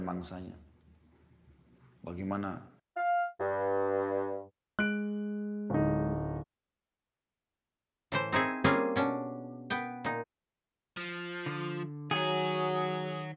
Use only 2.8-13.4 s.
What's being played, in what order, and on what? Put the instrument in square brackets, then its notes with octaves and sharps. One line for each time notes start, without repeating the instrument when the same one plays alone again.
[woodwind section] F5
G2
[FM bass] G#3 [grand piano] F#6 D7
[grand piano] D1 D#4
[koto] A2 E3 C5
C4 D#4 E4 G#4
G3 A#3 C4 C#4 F4 G#4
B2 C#4 D4
B3 B4 G5
A#2 D#4
[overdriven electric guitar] F3
[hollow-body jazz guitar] D3
[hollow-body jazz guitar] D#3 [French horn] F#3 [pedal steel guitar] G#4 [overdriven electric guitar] C#5 F#5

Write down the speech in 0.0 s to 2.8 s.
mangsanya? Bagaimana